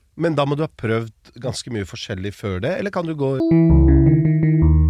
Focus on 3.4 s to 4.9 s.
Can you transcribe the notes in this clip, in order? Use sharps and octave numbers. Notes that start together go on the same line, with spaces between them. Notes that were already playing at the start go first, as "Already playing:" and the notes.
Already playing: E4
E3
C#2
C#3
D#3
D#3
D#3
D#2